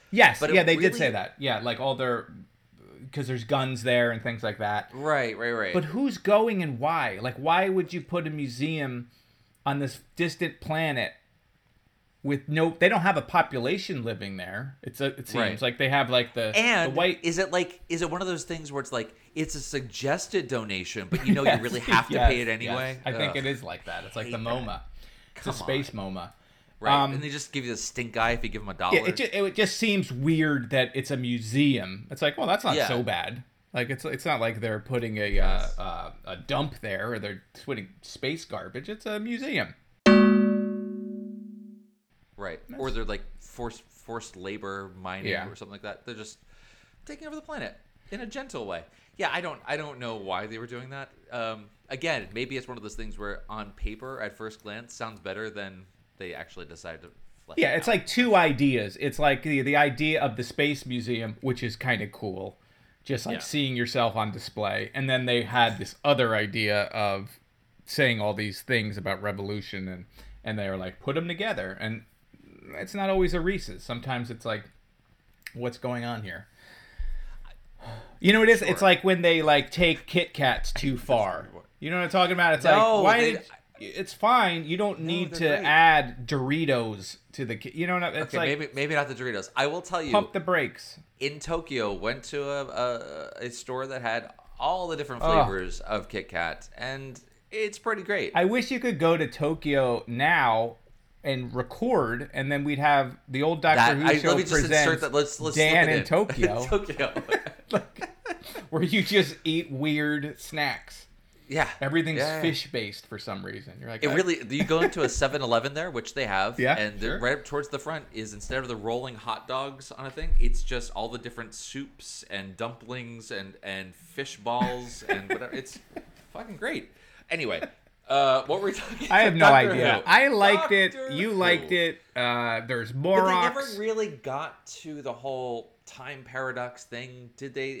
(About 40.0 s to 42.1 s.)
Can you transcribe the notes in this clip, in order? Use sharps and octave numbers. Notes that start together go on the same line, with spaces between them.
G#3 A#3 F#4 D5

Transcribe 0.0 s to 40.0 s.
Yes, But yeah, they did say that. Yeah, like all their because there's guns there and things like that. Right, right, right. But who's going and why? Like, why would you put a museum on this distant planet with no? They don't have a population living there. It's a, it seems Right. like they have like the and the white. is it like is it one of those things where it's like it's a suggested donation, but you know Yes, you really have to yes, pay it yes. anyway? I think it is like that. It's like the MoMA. that. It's Come a space MoMA. Right, Um, and they just give you the stink eye if you give them a dollar. Yeah, it just, it just seems weird that it's a museum. It's like, well, that's not Yeah. so bad. Like it's it's not like they're putting a uh, uh, a dump there or they're putting space garbage. It's a museum.